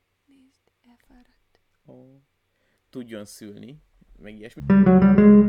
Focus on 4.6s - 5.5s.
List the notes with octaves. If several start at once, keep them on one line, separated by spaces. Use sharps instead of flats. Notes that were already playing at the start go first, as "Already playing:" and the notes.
Already playing: C#2
G3
F#3
G3
G#3